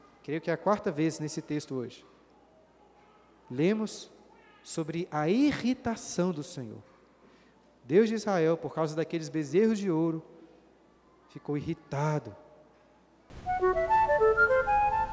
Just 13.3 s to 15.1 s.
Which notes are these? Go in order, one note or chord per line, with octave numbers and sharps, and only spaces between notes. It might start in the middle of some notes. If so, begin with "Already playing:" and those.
F#5
F#4
E5
A5
D5
A4
F6
C5
G#5
A5